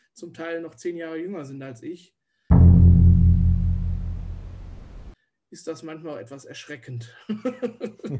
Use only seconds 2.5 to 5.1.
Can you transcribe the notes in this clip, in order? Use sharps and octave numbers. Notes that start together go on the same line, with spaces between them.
E1 F2